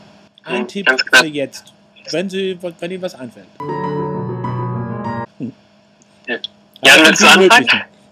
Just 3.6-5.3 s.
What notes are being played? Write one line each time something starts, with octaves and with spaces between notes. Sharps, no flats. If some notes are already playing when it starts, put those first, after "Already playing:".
Already playing: D3 B5
F#3 A#5
D3 B5
F#3
B2
F#3
B2 B5
F#3
A#2
G#3
A#2 A#5